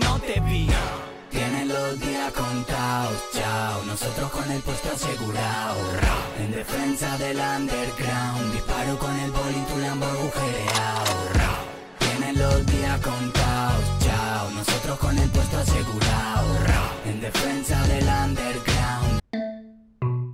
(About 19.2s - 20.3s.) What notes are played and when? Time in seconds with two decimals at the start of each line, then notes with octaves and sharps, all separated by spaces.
19.33 A3
20.02 B2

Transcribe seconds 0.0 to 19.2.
no te vi. Tienen los días contados, chao. Nosotros con el puesto asegurado. En defensa del underground. Disparo con el boli, tu lambo agujereado. Tienen los días contados, Nosotros con el puesto asegurado. En defensa del underground.